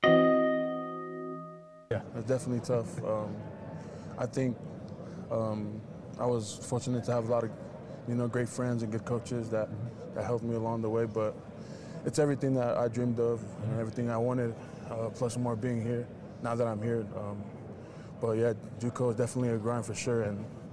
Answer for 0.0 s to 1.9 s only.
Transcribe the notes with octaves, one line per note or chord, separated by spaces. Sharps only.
E3 C4 F#4 D#5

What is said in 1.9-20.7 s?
Yeah. It's definitely tough. Um, I think um, I was fortunate to have a lot of, you know, great friends and good coaches that, that helped me along the way. But it's everything that I dreamed of and everything I wanted, uh, plus more being here. Now that I'm here, um, but yeah, JUCO is definitely a grind for sure, and